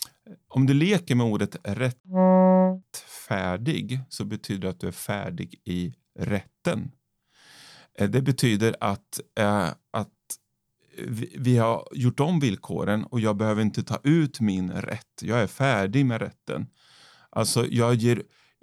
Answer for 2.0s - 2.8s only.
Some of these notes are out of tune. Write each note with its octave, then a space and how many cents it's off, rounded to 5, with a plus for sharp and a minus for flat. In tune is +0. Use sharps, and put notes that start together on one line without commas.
F#3 +5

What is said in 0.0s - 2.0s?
Om du leker med ordet